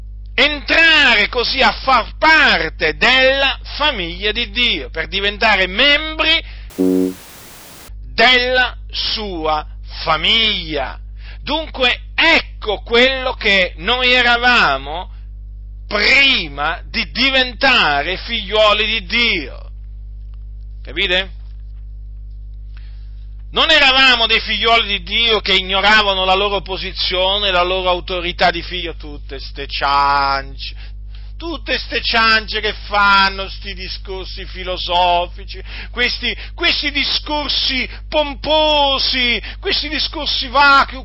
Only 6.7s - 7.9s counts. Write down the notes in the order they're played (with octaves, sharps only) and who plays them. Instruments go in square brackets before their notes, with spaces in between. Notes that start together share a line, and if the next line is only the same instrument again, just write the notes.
[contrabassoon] F#2